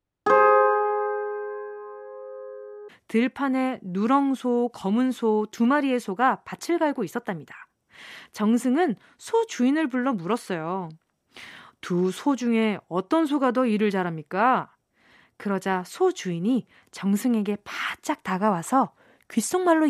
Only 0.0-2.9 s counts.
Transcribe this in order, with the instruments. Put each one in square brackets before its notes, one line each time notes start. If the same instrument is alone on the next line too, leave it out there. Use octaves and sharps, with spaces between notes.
[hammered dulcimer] G#4 C5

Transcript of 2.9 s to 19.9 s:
들판에 누렁소, 검은소 두 마리의 소가 밭을 갈고 있었답니다. 정승은 소 주인을 불러 물었어요. 두소 중에 어떤 소가 더 일을 잘합니까? 그러자 소 주인이 정승에게 바짝 다가와서 귓속말로